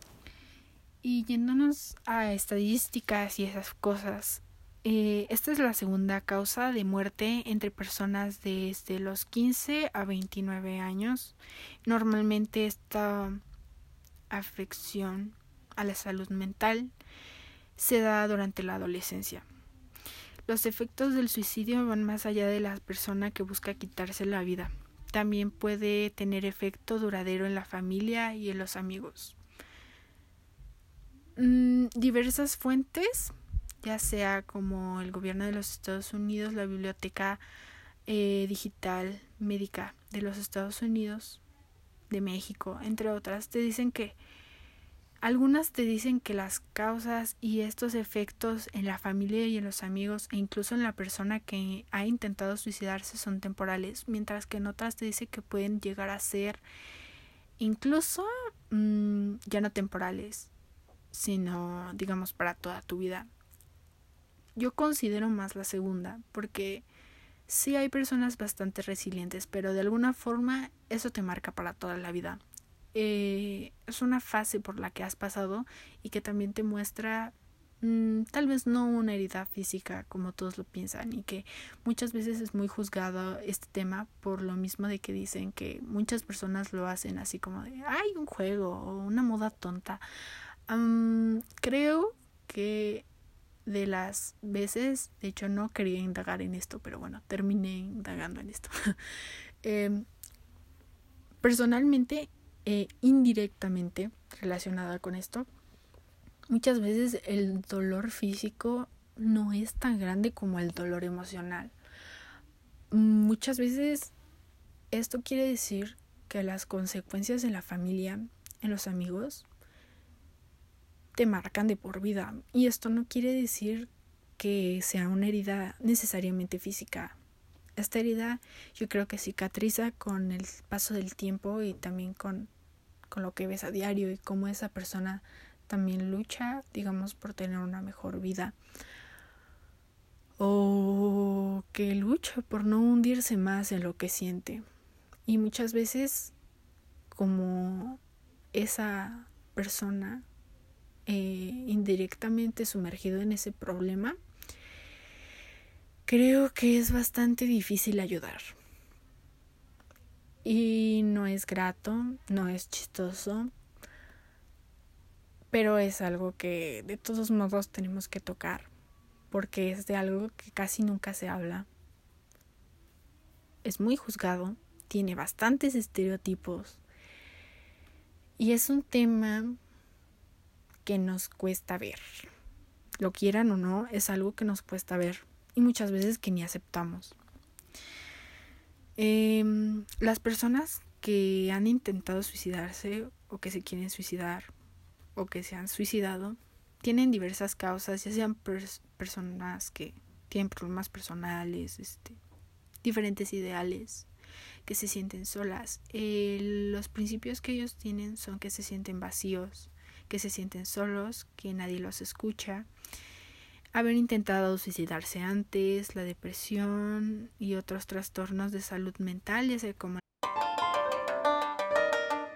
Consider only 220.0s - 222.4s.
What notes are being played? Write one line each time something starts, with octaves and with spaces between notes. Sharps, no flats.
G3 C6
A5
F4
F4 C6
G3 D5
C5
G3 D5
C3
D4
G3
G3
D5
A#4 D#5
A#4
D4